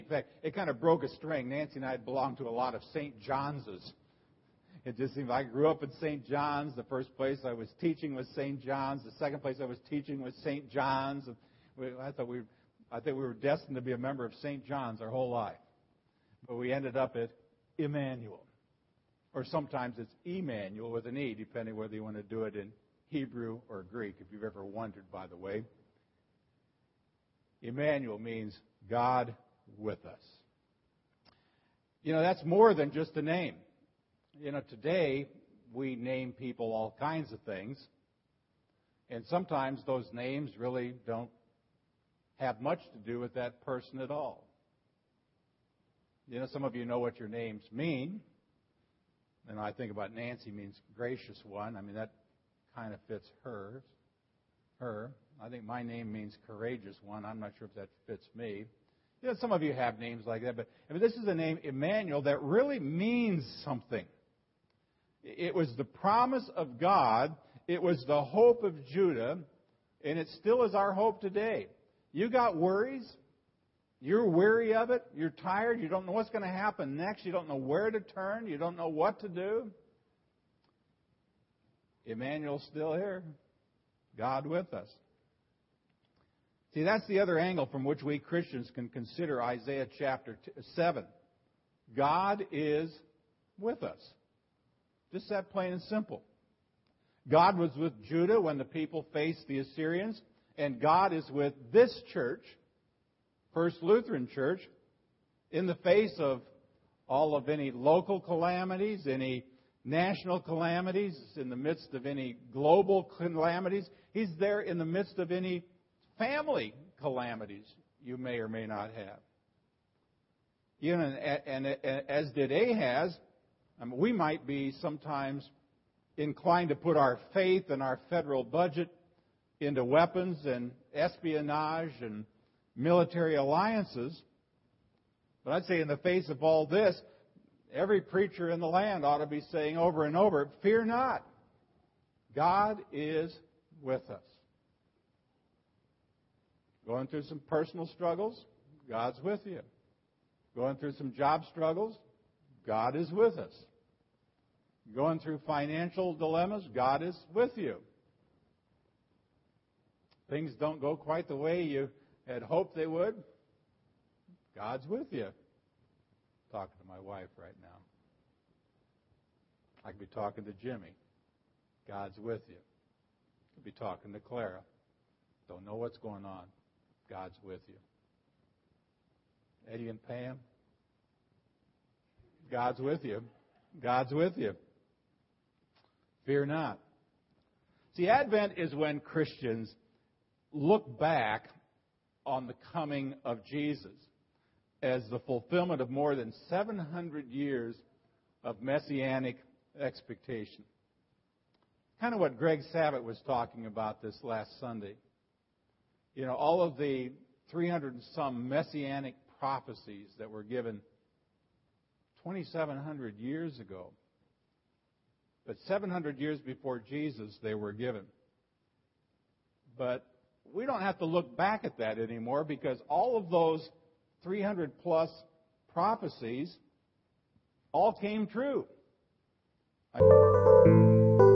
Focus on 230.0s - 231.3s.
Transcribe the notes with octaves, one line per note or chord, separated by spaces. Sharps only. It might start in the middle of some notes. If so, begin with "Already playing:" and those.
Already playing: G2 E3 A4 B4 C5
D5
C5
B4
A4 C5
A2 E3
G4 B4